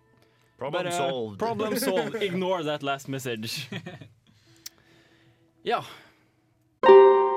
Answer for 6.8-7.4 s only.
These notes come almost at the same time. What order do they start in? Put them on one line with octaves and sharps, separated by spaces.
C5 A#5 G4